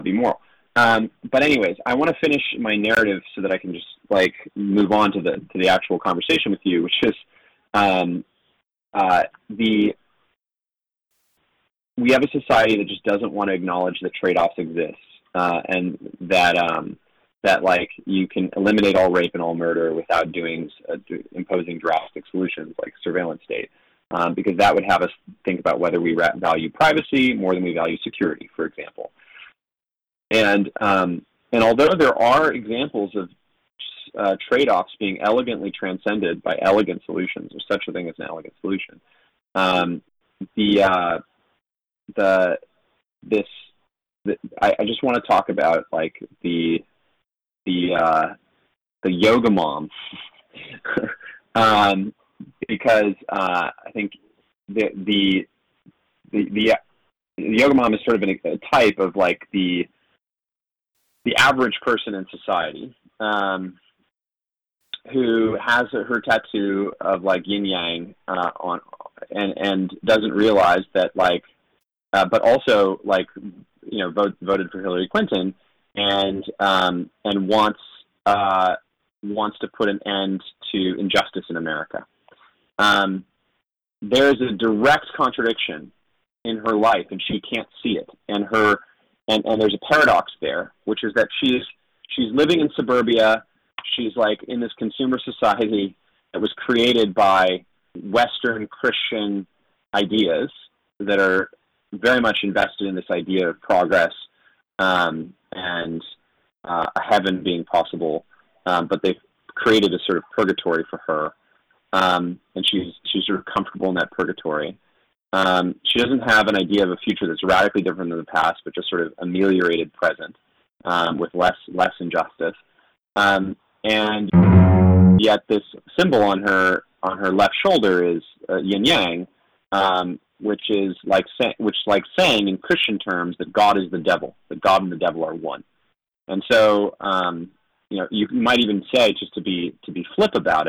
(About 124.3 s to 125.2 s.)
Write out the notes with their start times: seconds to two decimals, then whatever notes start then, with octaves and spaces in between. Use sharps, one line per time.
124.33 F2
124.43 G2
124.52 F#2